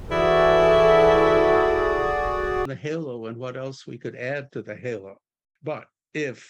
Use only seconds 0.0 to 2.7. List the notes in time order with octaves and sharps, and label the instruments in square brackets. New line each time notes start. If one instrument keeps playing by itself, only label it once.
[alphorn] E3 [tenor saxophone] E4 [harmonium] F#4 G#4 D5 [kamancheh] A4